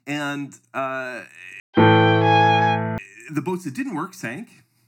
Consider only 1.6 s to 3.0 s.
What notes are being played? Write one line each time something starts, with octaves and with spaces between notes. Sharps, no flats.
A2 E3 A3 G5
G#5